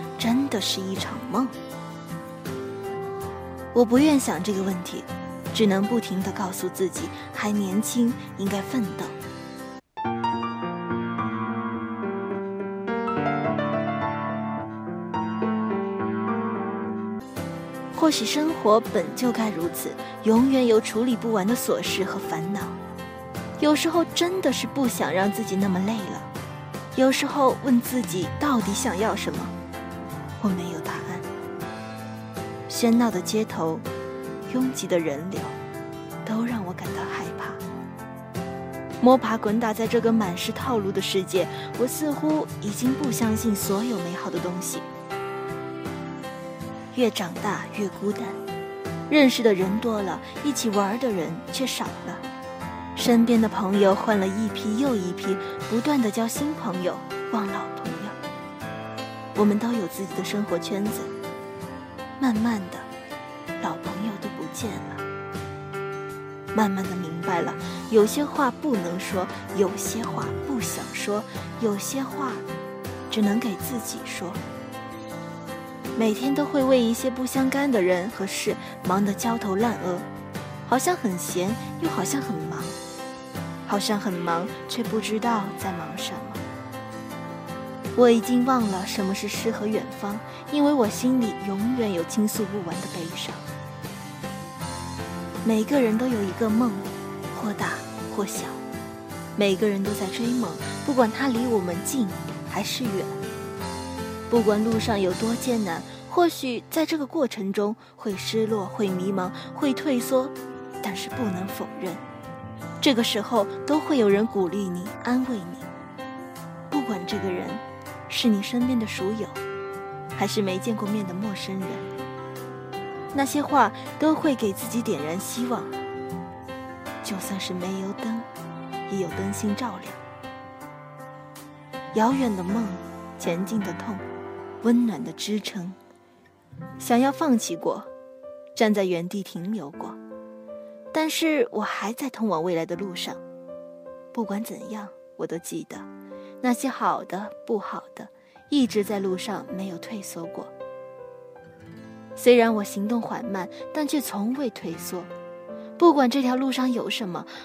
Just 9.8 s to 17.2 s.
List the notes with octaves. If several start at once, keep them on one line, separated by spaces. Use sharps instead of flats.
A5
A#2 G5
A#5
A#2
D6
F3
A#2
A2 D6
A#3
A2
G3
G3
G3
A#3
E6
D3
F5
A2 E5
D5
A2 E5
F5
A2 A5
A2
A2
F3
A2 A#5
A3
G3
A2
A#3 D6
G3
A2